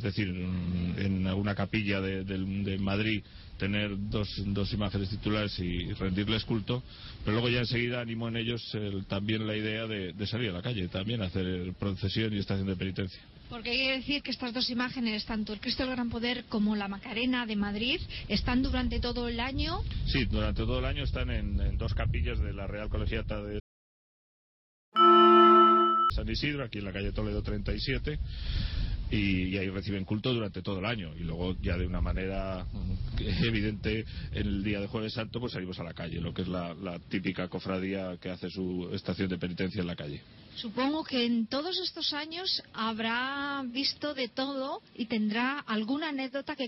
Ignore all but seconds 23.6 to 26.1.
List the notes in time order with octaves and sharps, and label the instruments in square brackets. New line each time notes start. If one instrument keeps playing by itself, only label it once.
[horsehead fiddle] A3 F4 [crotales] E6